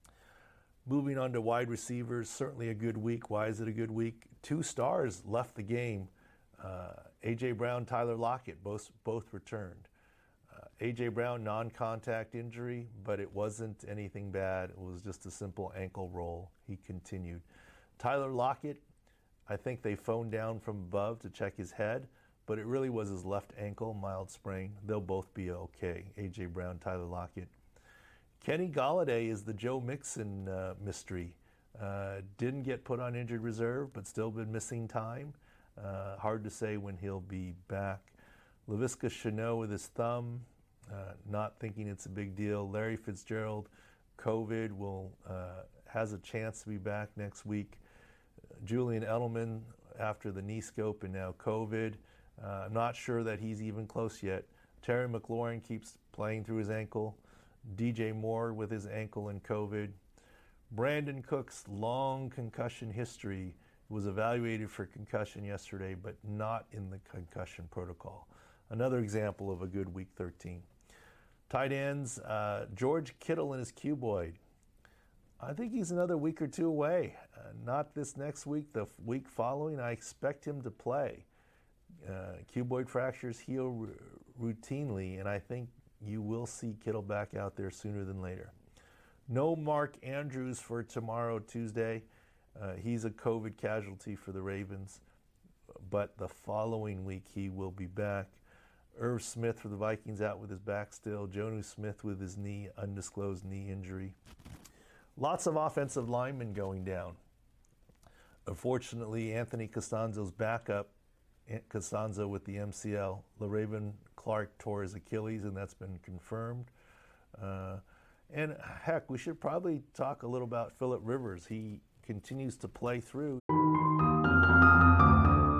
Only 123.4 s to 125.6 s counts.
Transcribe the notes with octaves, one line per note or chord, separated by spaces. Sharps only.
D#3 B5
D#3 C6
D#2 D#6
F2 F6
F6
F2
D#6
F2
D#6
D2 D6
D3 D#6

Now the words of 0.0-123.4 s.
Moving on to wide receivers, certainly a good week. Why is it a good week? Two stars left the game. Uh, A.J. Brown, Tyler Lockett, both, both returned. Uh, A.J. Brown, non contact injury, but it wasn't anything bad. It was just a simple ankle roll. He continued. Tyler Lockett, I think they phoned down from above to check his head, but it really was his left ankle, mild sprain. They'll both be okay. A.J. Brown, Tyler Lockett. Kenny Golladay is the Joe Mixon uh, mystery. Uh, didn't get put on injured reserve, but still been missing time. Uh, hard to say when he'll be back. Laviska Shenault with his thumb, uh, not thinking it's a big deal. Larry Fitzgerald, COVID, will uh, has a chance to be back next week. Julian Edelman after the knee scope and now COVID. Uh, I'm not sure that he's even close yet. Terry McLaurin keeps playing through his ankle. DJ Moore with his ankle and COVID. Brandin Cooks' long concussion history was evaluated for concussion yesterday, but not in the concussion protocol. Another example of a good week 13. Tight ends, uh, George Kittle and his cuboid. I think he's another week or two away. Uh, not this next week, the week following. I expect him to play. Uh, cuboid fractures heal r- routinely, and I think you will see Kittle back out there sooner than later. No Mark Andrews for tomorrow, Tuesday. Uh, he's a COVID casualty for the Ravens, but the following week he will be back. Irv Smith for the Vikings out with his back still. Jonnu Smith with his knee, undisclosed knee injury. Lots of offensive linemen going down. Unfortunately, Anthony Castonzo's backup, Castonzo with the MCL. Le'Raven Clark tore his Achilles, and that's been confirmed. Uh, and heck, we should probably talk a little about Philip Rivers. He continues to play through.